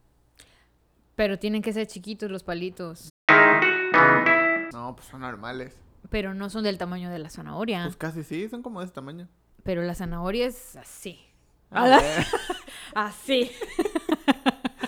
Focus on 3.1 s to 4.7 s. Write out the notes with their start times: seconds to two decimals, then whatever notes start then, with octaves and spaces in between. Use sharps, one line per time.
3.29 D#3 G#3 D#4 E4
3.62 F#4
3.94 C#3 E3 B3 D#4
4.26 E4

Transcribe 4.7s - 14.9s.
No, pues son normales. Pero no son del tamaño de la zanahoria. Pues casi sí, son como de ese tamaño. Pero la zanahoria es así. A Ala. ver. Así.